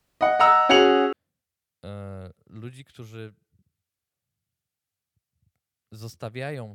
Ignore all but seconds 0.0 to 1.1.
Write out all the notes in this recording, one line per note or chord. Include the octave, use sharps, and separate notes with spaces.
D#5 F#5
D#5 F#5 A#5 E6
C#4 F#4 G#4 C#7 F7 F#7